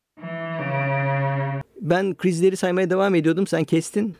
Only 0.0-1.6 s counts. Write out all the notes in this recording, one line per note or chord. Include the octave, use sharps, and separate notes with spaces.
E3
C#3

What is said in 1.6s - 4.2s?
Ben krizleri saymaya devam ediyordum sen kestin.